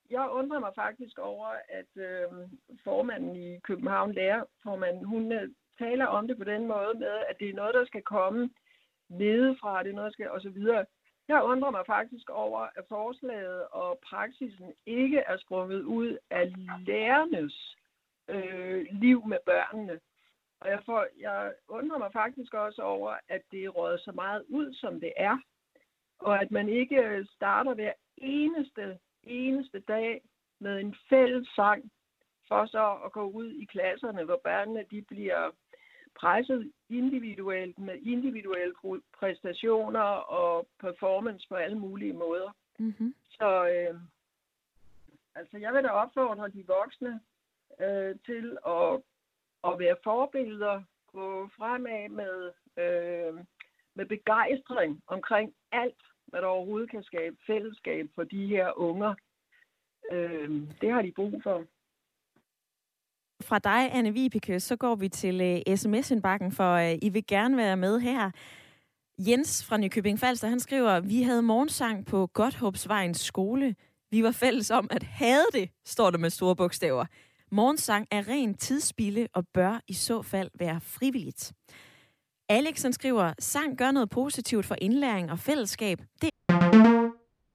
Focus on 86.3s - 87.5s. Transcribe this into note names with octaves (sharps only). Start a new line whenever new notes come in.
F3
F3
A3
A#3